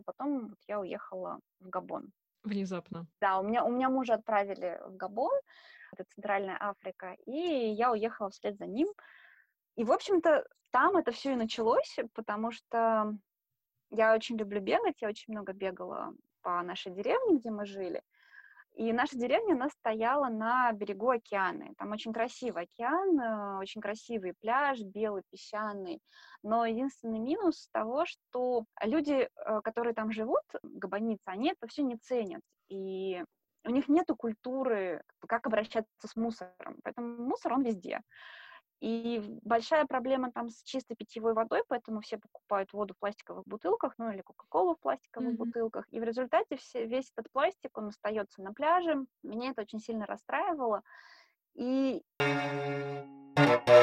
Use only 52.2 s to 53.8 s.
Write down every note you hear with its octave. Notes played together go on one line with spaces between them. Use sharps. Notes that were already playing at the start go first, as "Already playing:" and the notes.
Already playing: C#3
C#3
A#2
A#2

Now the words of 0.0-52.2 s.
потом вот я уехала в Габон. Внезапно. Да, у меня, у меня мужа отправили в Габон, это Центральная Африка, и я уехала вслед за ним. И, в общем-то, там это все и началось, потому что я очень люблю бегать, я очень много бегала по нашей деревне, где мы жили. И наша деревня, она стояла на берегу океана. Там очень красивый океан, э, очень красивый пляж, белый, песчаный. Но единственный минус того, что люди, э, которые там живут, габоницы, они это все не ценят. И у них нет культуры, как обращаться с мусором. Поэтому мусор, он везде. И большая проблема там с чистой питьевой водой, поэтому все покупают воду в пластиковых бутылках, ну или Кока-Колу в пластиковых mm-hmm. бутылках. И в результате все, весь этот пластик, он остается на пляже. Меня это очень сильно расстраивало. И